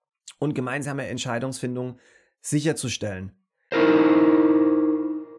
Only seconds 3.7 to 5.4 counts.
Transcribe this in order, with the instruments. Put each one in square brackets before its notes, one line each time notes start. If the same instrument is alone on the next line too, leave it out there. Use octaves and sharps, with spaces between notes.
[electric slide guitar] D#4 E4 A#4 C5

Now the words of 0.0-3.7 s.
und gemeinsame Entscheidungsfindung sicherzustellen.